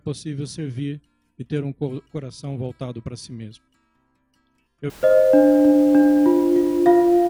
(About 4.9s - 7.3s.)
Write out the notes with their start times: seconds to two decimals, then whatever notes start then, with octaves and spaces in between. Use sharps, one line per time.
5.03 C5 D#5
5.33 D4
5.65 D4
5.95 D4
6.26 F4
6.56 F4
6.86 F4 F5